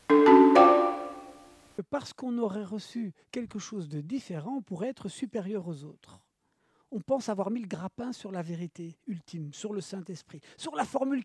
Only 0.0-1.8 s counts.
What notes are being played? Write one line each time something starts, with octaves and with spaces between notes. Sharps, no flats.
D4 A4
C#4 F#4 A5
F4 C5 D5 F5 G5 D6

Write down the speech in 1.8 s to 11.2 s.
parce qu'on aurait reçu quelque chose de différent, on pourrait être supérieur aux autres on pense avoir mis le grappin sur la vérité ultime, sur le Saint-Esprit, sur la formule